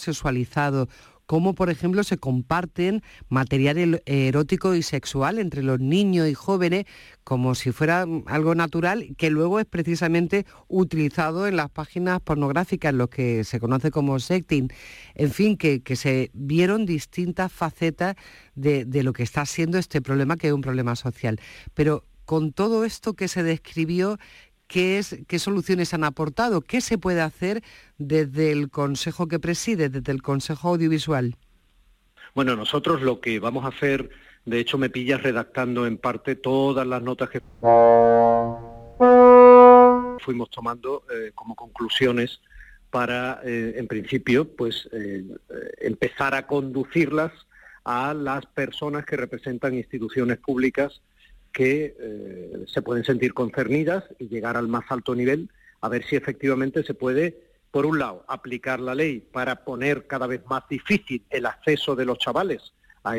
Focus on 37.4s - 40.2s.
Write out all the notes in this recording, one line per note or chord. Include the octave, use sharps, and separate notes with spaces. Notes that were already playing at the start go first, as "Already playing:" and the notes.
A#2
B3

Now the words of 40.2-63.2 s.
fuimos tomando eh, como conclusiones para, eh, en principio, pues eh, empezar a conducirlas a las personas que representan instituciones públicas que se pueden sentir concernidas y llegar al más alto nivel a ver si efectivamente se puede, por un lado, aplicar la ley para poner cada vez más difícil el acceso de los chavales a